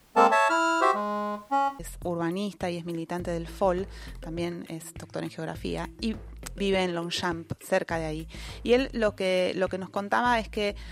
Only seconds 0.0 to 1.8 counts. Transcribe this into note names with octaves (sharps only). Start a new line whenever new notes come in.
G#3 A#3 C4 A4 A#4 A5
C#5 E5 A5
E4 F6
F#4 G4 C5 E5
G#3
C#4